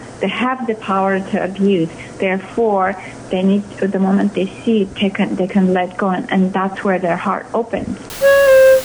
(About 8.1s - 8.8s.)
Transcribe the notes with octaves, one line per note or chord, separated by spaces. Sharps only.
C#5
C5